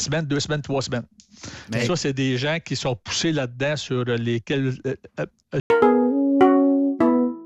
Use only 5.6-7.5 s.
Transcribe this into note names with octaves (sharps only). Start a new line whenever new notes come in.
A#4
B3 G#4
C#4
F#4
B3 E4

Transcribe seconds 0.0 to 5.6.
semaine, deux semaines, trois semaines. Mais- Ça, c'est des gens qui sont poussés là-dedans sur lesquels, euh, euh,